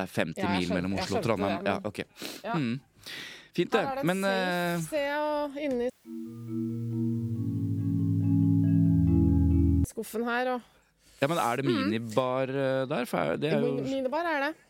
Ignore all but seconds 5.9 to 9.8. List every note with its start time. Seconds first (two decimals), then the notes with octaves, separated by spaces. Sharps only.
6.05 A#3 E4
6.26 A#2
6.48 A#3 E4
6.69 A#2
6.91 A#3 E4
7.13 G#2
7.35 E3 G#3 C#4
7.56 G#2
7.78 E3 G#3 C#4
7.99 G#2
8.21 E3 G#3 C#4
8.43 G#2
8.64 E3 G#3 C#4
8.86 E2
9.07 B2 G#3 C#4 E4
9.29 E2
9.50 B2 G#3 C#4 E4